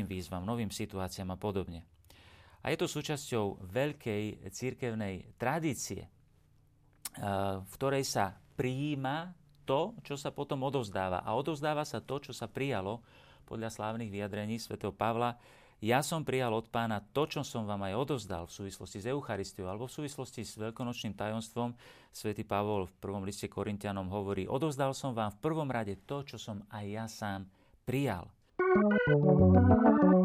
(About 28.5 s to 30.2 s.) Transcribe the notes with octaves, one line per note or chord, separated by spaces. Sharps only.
F#4
G#3
B4
D3
F#3
F#2
B3
A3
D4
F#3